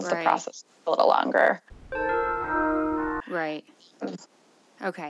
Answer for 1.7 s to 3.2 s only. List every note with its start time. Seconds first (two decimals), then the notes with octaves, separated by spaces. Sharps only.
1.92 D#4 A4 A#4 C5 A5
2.09 F4 A#4 E6
2.41 D#3 D#4
2.96 F4 F#4 A5